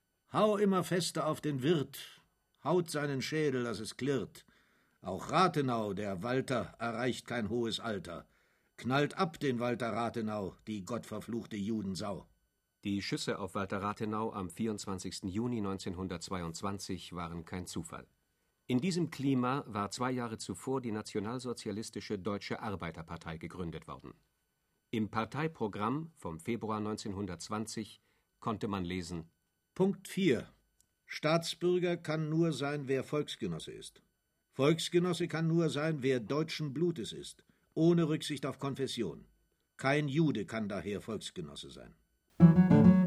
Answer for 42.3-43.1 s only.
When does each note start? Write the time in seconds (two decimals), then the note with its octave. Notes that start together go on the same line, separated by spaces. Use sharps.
42.40 E3 F#3 E4
42.56 F#3
42.70 A2 D3 D4
42.84 F#3